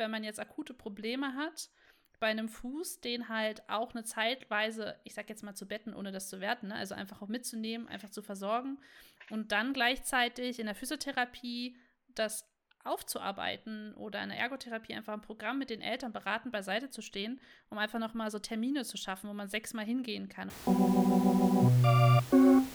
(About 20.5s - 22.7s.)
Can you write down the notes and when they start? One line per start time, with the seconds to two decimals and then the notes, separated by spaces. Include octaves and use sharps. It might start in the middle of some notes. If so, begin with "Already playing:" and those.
20.67 F#3 G3 B3
21.62 B2
21.84 D5 F5 D6
22.32 C4 F#4 C#5